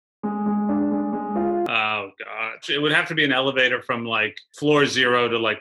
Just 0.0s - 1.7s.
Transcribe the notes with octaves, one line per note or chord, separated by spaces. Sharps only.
G#3
G#3
D4
G#3
G#3
F4